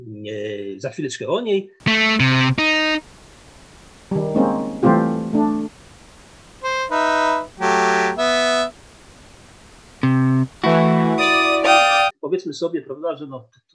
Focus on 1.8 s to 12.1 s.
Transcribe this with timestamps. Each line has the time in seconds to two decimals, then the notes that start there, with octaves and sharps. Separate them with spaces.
1.87 A3
2.20 C3
2.58 D#4
4.11 D#3 G3
4.35 G#3 A#3 C4 C#4 D#4
4.83 E3 G3 A3 C4 F4 G4
5.33 A3 D4
6.64 C5
6.91 D#4 B4 E5
7.60 F#3 A3 G4
8.18 B3 E5
10.03 C3
10.64 E3 A3 E4 F#4
11.18 D5 D#6
11.65 F5 G5 D#6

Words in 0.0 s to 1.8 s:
za chwileczkę o niej.